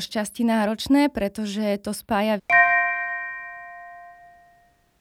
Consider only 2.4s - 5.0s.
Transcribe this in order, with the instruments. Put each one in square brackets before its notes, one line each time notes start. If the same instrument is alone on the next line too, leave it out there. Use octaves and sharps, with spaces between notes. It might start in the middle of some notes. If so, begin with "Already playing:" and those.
[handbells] F5 C6 G6 [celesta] A#6 D7